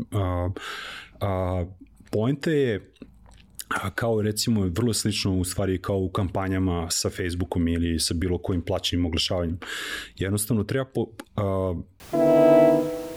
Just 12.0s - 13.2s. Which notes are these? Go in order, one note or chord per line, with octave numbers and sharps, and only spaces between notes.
D3 D#3 B3 E4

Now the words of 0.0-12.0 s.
A, a, poenta je kao recimo vrlo slično u stvari kao u kampanjama sa Facebookom ili sa bilo kojim plaćenim oglašavanjem. Jednostavno treba po, a,